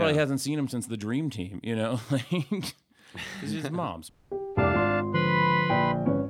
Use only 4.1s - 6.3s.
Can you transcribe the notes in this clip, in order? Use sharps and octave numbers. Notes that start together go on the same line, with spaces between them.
G4
F1 C2 D4 G4 F5 A5 D6
G#1 F4 C6
D3 F3 B4 B5 C6
A#1 G5
G#1 C#4 B4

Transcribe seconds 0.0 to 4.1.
probably hasn't seen him since the Dream Team. You know, like, it's just moms.